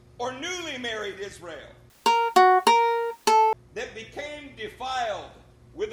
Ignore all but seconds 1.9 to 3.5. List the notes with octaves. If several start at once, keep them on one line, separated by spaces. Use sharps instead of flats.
A#4
F#4
A#4
A4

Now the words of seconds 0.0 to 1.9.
or newly married Israel